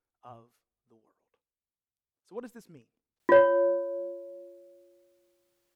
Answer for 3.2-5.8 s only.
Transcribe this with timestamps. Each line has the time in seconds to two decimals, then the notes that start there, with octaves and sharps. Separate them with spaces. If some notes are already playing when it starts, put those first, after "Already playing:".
3.29 F4 C#5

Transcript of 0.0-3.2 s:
of the world. So, what does this mean?